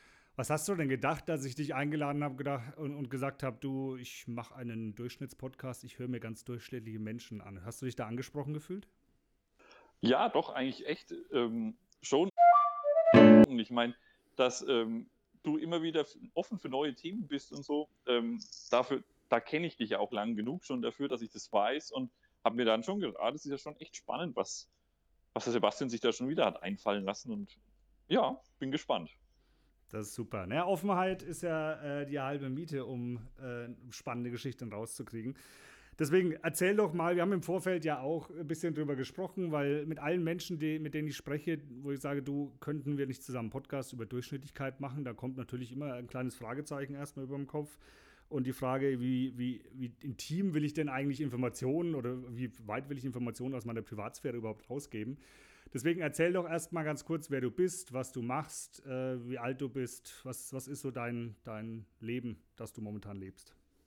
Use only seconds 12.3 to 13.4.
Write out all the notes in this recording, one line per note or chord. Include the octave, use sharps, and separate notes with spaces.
F5
D6
D5
E5
E5
A#2 A3 D4 C#5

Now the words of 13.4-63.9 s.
Und ich meine, dass ähm, du immer wieder offen für neue Themen bist und so. Ähm, dafür, da kenne ich dich ja auch lang genug schon dafür, dass ich das weiß und habe mir dann schon gedacht, ah, das ist ja schon echt spannend, was, was der Sebastian sich da schon wieder hat einfallen lassen und ja, bin gespannt. Das ist super. Naja, Offenheit ist ja äh, die halbe Miete, um äh, spannende Geschichten rauszukriegen. Deswegen erzähl doch mal, wir haben im Vorfeld ja auch ein bisschen drüber gesprochen, weil mit allen Menschen, die, mit denen ich spreche, wo ich sage, du, könnten wir nicht zusammen Podcast über Durchschnittlichkeit machen, da kommt natürlich immer ein kleines Fragezeichen erstmal über dem Kopf. Und die Frage, wie, wie, wie intim will ich denn eigentlich Informationen oder wie weit will ich Informationen aus meiner Privatsphäre überhaupt rausgeben? Deswegen erzähl doch erstmal ganz kurz, wer du bist, was du machst, äh, wie alt du bist, was, was ist so dein, dein Leben, das du momentan lebst?